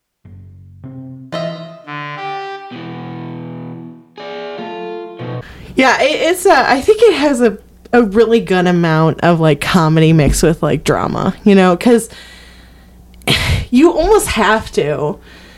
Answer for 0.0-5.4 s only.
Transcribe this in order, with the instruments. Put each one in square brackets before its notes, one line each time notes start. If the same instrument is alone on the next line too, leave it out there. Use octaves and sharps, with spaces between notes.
[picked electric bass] F#1
C3 C4
[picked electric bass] E3 [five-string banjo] F4 D#5 E5
[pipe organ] D3
G4
[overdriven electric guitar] B2 E3
G#4 D5
[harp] A3 [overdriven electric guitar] F4
[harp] B2 [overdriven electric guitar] F3 D#4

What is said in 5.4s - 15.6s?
yeah, it, it's uh, I think it has a a really good amount of like comedy mixed with like drama, you know, because you almost have to